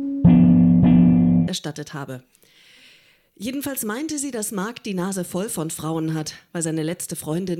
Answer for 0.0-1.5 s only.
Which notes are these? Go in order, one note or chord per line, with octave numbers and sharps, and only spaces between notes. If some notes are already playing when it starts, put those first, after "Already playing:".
Already playing: C#4
F3 B3 D4
F3 B3 D4